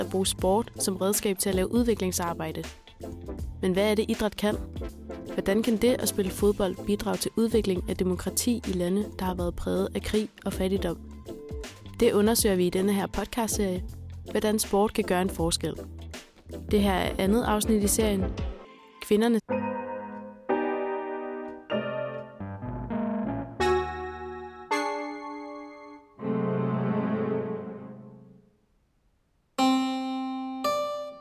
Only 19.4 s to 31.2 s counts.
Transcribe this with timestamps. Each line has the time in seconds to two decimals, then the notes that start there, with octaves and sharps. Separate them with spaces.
19.49 G#2 B3 C5 A#5 D#7
20.49 B3 D#4 G4 D5 D#5 G#5
21.70 C3 A3 D5 D#5 F6 F7
22.40 G2
22.62 G#1 B2
22.90 G#3 A#3
23.24 A1 A#2 C4 C#4
23.59 D#2 F#4 G#5 E6 A#6
24.71 D4 G#4 C#6 C7
26.19 G#2 C3 F#3 G#3 A3
29.59 C4
30.65 D5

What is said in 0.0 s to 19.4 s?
at bruge sport som redskab til at lave udviklingsarbejde. Men hvad er det, idræt kan? Hvordan kan det at spille fodbold bidrage til udvikling af demokrati i lande, der har været præget af krig og fattigdom? Det undersøger vi i denne her podcastserie, hvordan sport kan gøre en forskel. Det her er andet afsnit i serien. Kvinderne